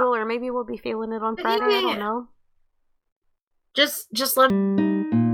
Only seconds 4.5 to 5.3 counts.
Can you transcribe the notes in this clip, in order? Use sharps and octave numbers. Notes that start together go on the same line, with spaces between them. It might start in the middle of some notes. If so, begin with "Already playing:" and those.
Already playing: G3
D#4
A#2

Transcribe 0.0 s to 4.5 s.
uh, or maybe we'll be feeling it on Friday. I don't know. Just just let